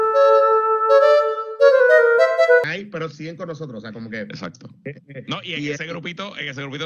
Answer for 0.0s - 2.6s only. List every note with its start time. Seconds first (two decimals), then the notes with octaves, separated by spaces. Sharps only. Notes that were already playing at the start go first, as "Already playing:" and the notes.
Already playing: A4
0.14 C#5
0.89 C#5
1.01 D5
1.60 A#4 C#5
1.70 C5
1.80 B4
1.89 D#5
1.98 A#4
2.18 C5 E5
2.38 E5
2.48 B4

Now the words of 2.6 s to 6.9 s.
ahí, pero siguen con nosotros, o sea, como que... Exacto. Eh, eh, no, y en ese grupito, en ese grupito